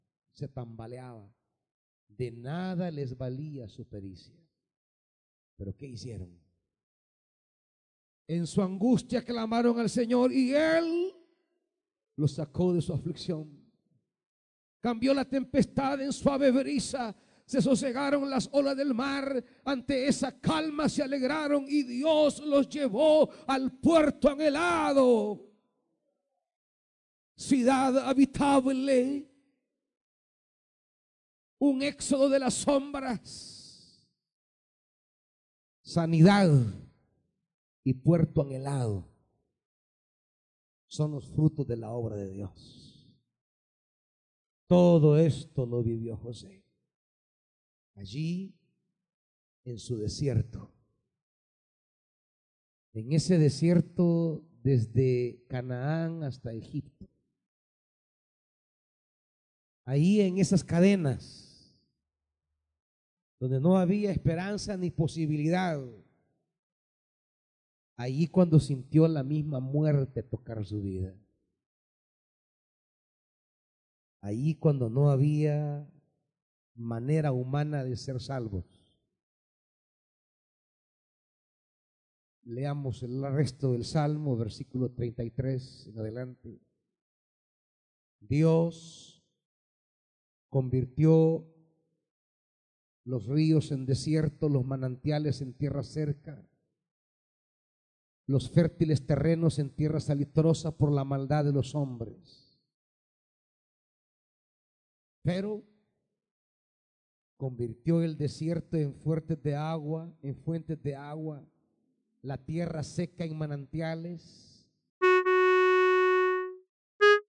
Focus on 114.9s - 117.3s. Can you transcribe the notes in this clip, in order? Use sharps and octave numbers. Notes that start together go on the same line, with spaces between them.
F#4
F#4
G#4